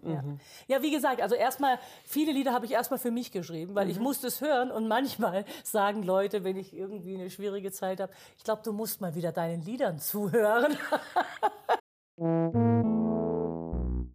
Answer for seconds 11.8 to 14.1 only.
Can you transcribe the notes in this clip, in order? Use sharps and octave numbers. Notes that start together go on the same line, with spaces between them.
E3
A2 A#3
E2 A3
B1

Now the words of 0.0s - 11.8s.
Ja. Mhm. ja, wie gesagt, also erstmal, viele Lieder habe ich erstmal für mich geschrieben, weil ich musste es hören und manchmal sagen Leute, wenn ich irgendwie eine schwierige Zeit habe, ich glaube, du musst mal wieder deinen Liedern zuhören.